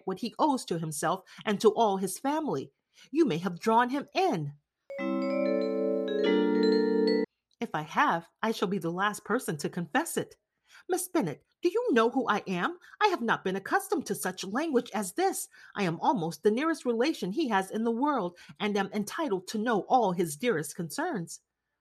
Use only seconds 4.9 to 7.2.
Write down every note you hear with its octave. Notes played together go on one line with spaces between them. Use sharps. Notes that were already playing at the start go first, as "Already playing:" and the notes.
Already playing: C#5
G3 C4 E4
C#5
D5
A4
A4
G#4
A#4
G3 A#3 D4 F4 A4
A#4
A4
A#4
B4